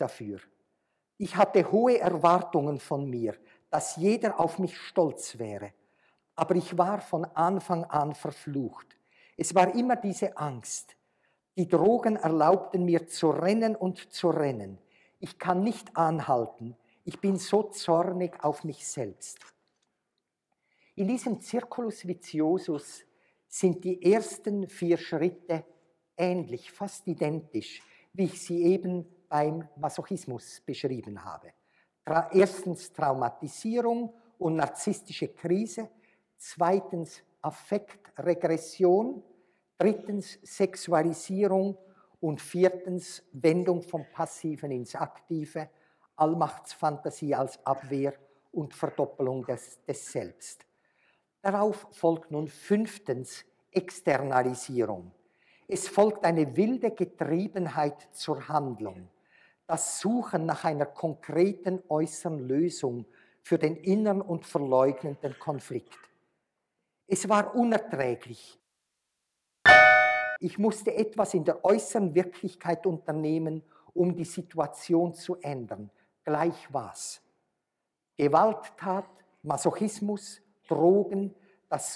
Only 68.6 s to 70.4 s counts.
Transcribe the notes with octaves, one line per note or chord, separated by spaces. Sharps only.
D#5 F#5 F#6 A6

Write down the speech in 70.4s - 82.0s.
Ich musste etwas in der äußeren Wirklichkeit unternehmen, um die Situation zu ändern. Gleich was. Gewalttat, Masochismus, Drogen, das